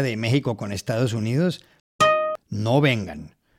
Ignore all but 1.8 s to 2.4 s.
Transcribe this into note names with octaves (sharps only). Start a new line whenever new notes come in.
D#5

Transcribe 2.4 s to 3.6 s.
no vengan,